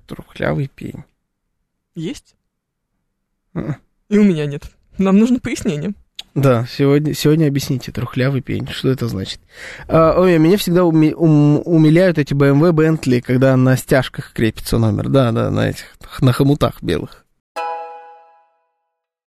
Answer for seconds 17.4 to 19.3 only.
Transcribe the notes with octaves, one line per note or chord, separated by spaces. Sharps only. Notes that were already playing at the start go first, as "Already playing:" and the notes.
B4 E5 G#5